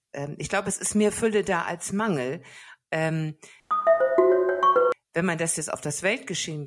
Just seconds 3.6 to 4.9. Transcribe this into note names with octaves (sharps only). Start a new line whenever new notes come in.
D#6
E5
C5
F#4
C#5
C#5
C#6
B4